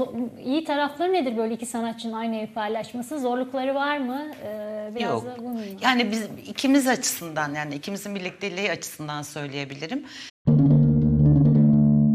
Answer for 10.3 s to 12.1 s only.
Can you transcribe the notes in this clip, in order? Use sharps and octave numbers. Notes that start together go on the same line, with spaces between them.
D3 A#3
C#4
D3 A#3
D2
D2
D3
D4
D3 C#4
A#3
D3 A3
D3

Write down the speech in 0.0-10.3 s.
iyi tarafları nedir böyle iki sanatçının aynı evi paylaşması? Zorlukları var mı? E, biraz Yok. da bunu. Yani biz ikimiz açısından yani ikimizin birlikteliği açısından söyleyebilirim.